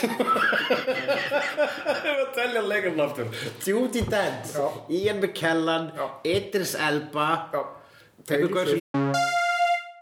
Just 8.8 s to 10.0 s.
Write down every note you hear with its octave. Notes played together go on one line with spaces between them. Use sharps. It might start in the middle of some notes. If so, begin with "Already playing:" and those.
C#3
F5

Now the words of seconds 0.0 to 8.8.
Að telja leikarinn aftur. Judy Dent. Ian McKellen. Idris Elba hvað sem Swift.